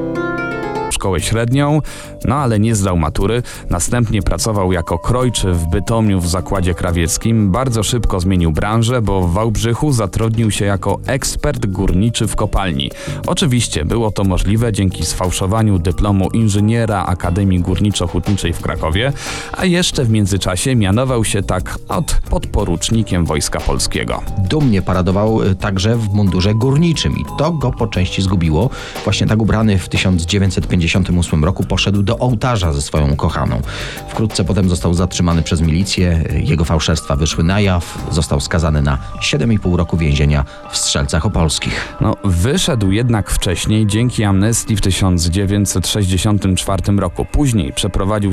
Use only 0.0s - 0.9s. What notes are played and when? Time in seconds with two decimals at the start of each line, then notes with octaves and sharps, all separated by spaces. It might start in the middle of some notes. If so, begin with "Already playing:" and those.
Already playing: C3 E3 G3
0.15 F4
0.38 A#4
0.51 A4
0.63 G#4
0.75 A4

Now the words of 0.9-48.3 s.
szkołę średnią, no ale nie zdał matury, następnie pracował jako krojczy w Bytomiu w zakładzie krawieckim, bardzo szybko zmienił branżę, bo w Wałbrzychu zatrudnił się jako ekspert górniczy w kopalni. Oczywiście było to możliwe dzięki sfałszowaniu dyplomu inżyniera Akademii Górniczo-Hutniczej w Krakowie, a jeszcze w międzyczasie mianował się tak od podporucznikiem Wojska Polskiego. Dumnie paradował y, także w mundurze górniczym i to go po części zgubiło. Właśnie tak ubrany w 1958 roku poszedł do ołtarza ze swoją ukochaną. Wkrótce potem został zatrzymany przez milicję, jego fałszerstwa wyszły na jaw, został skazany na 7,5 roku więzienia w Strzelcach Opolskich. No, wyszedł jednak wcześniej dzięki amnestii w 1964 roku. Później przeprowadził